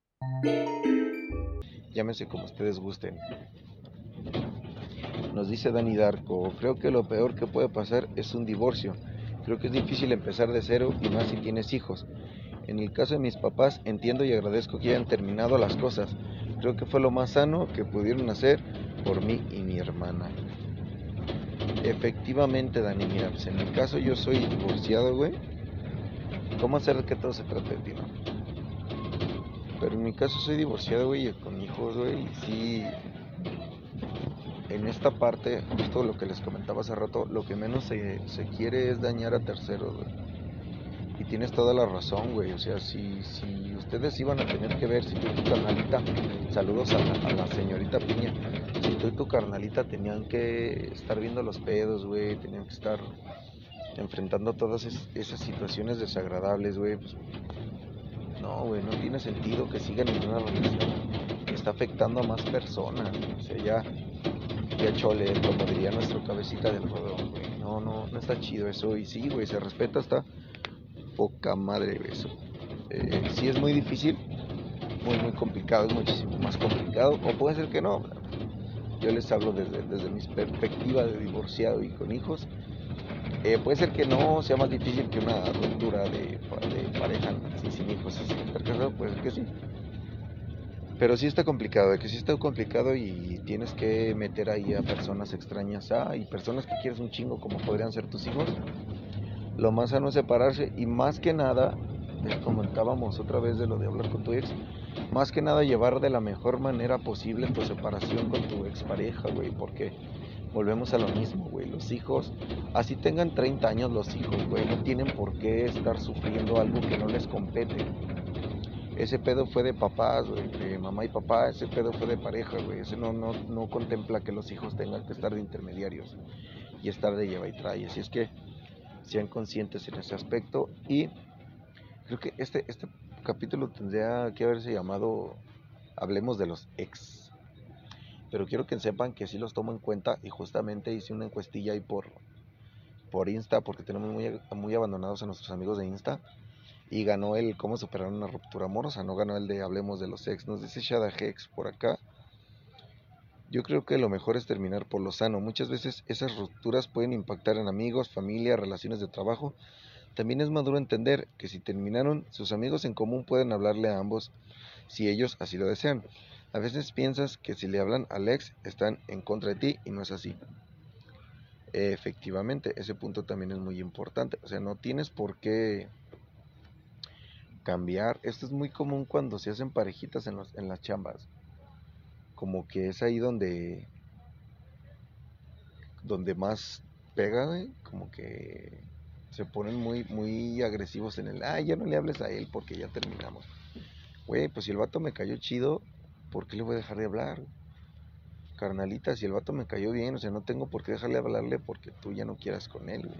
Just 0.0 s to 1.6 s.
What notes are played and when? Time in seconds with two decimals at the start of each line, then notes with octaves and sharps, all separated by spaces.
0.22 C3
0.43 D4 F4 A4 A#4 D#5 E5
0.66 G#4 A#5
0.83 C4 D#4 E4 G#4 A4
1.13 D7
1.30 A#1 E2